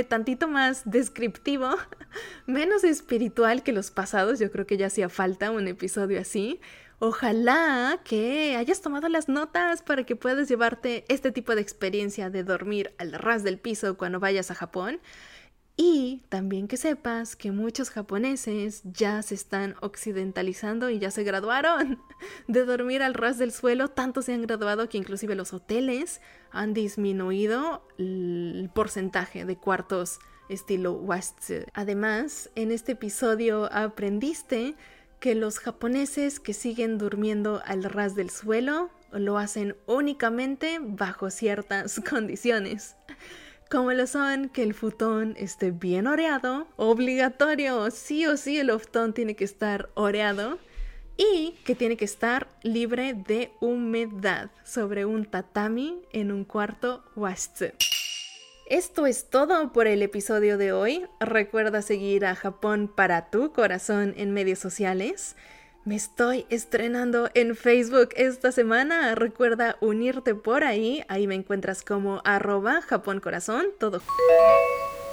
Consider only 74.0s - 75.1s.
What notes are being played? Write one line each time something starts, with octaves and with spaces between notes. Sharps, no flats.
C#6
B4
E5
C#6
C#5